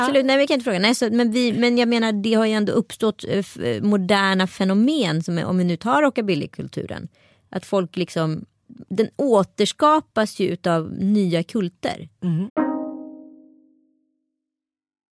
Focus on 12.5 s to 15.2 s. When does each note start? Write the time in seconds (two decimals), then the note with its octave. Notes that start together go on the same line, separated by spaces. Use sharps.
12.57 C4 C#4 D#4 D#5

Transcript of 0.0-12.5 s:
absolut. Nej, vi kan inte fråga. Nej, så, men, vi, men jag menar, det har ju ändå uppstått eh, eh, moderna fenomen, som är, om vi nu tar rockabillykulturen. Att folk liksom, den återskapas ju utav nya kulter.